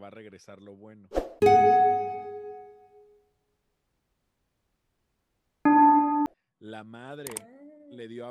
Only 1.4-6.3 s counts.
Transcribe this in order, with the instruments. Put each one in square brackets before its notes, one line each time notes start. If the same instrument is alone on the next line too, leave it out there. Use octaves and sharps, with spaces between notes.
[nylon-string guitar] G#4 F#5
[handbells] D4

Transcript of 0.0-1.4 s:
va a regresar lo bueno.